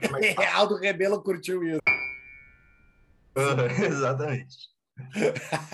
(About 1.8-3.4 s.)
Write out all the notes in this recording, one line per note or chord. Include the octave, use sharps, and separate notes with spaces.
C#7 D7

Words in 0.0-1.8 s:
É, Aldo Rebelo curtiu isso.